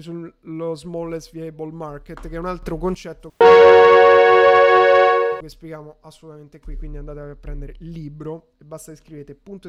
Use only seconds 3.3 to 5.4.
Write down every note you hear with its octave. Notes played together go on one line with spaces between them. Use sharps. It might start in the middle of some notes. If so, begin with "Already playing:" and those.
F#4 A#4 C#5